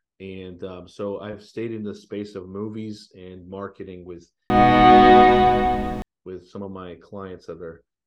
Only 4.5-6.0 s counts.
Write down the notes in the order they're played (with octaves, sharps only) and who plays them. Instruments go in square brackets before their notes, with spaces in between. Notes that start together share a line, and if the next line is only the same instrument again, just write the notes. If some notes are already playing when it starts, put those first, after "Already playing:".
Already playing: [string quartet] B2 G#3 B3 D#4 F#4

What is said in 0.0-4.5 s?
and um, so I've stayed in the space of movies and marketing with